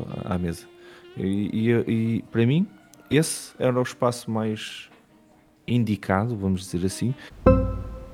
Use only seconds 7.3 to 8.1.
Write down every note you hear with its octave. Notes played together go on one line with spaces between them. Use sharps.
A1 F#2 C4 C5 E6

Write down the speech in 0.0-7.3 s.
à mesa. E, e, e para mim, esse era o espaço mais indicado, vamos dizer assim,